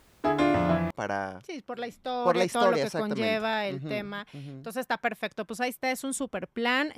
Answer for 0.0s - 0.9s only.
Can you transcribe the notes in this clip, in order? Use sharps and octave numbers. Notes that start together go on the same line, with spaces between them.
D3 E4 G#4
D4 F4
F2 D4
E3 E4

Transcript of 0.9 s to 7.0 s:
Para... Sí, por la historia, Por la todo lo historia, que conlleva el tema. Entonces está perfecto. Pues ahí está, es un super plan.